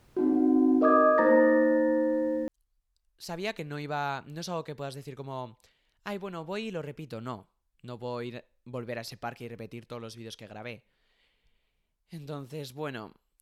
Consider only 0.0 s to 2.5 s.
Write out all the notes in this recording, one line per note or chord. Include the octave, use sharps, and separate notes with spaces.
C4 D#4 F#4
A#4 D#5 D6 D#6 G#6
A#3 D#4 C5 A#5 A6 A#6